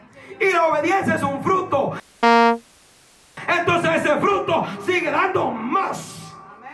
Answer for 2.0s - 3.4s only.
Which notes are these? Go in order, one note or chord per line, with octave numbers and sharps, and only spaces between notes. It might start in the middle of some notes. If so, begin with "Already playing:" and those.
A#3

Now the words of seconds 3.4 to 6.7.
Entonces ese fruto sigue dando más.